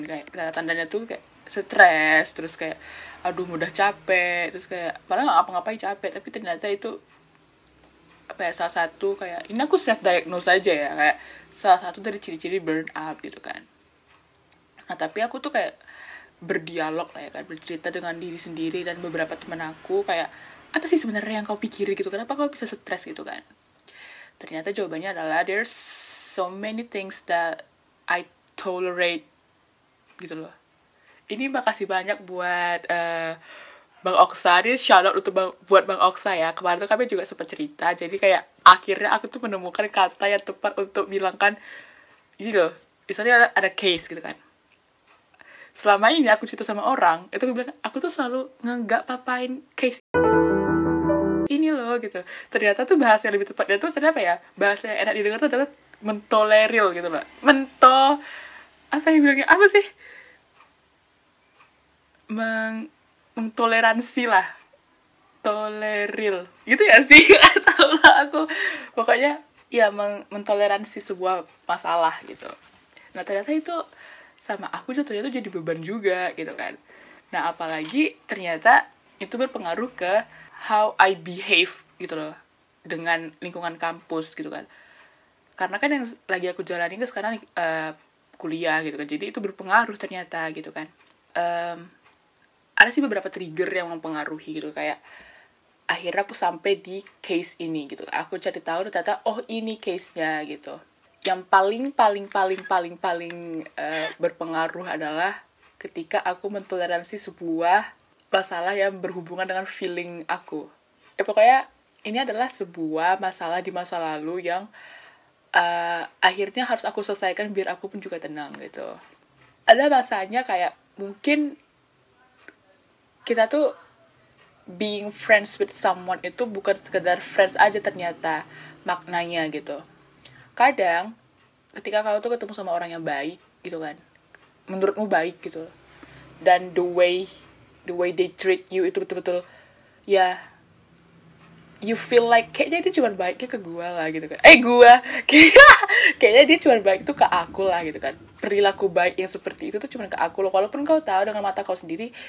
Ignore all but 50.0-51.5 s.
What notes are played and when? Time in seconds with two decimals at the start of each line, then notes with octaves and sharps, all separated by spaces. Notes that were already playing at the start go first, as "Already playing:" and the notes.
50.14 E2 B4
50.24 A4
50.32 E3 B4
50.49 G3
50.67 E2
50.85 E2
51.03 E3
51.09 D5
51.21 G3